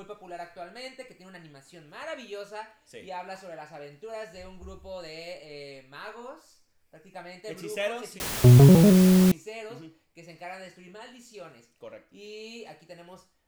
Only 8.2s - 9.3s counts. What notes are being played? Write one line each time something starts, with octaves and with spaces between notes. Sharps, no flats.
B2
C#3
F#3
E3
G#3
F#3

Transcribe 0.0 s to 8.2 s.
popular actualmente que tiene una animación maravillosa Sí. y habla sobre las aventuras de un grupo de eh, magos, prácticamente Hechiceros, brujos, sí.